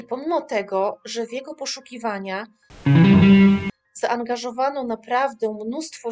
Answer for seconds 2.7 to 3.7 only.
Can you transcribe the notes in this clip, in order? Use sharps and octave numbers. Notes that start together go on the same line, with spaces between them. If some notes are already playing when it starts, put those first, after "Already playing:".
C#3
E3
G3
F#2
G3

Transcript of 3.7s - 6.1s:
zaangażowano naprawdę mnóstwo